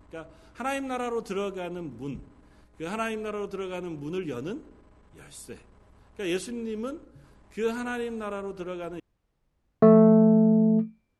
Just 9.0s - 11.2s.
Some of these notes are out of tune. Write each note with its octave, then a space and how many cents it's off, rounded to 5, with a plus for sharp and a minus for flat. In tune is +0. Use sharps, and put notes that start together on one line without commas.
F3 -25 A3 +0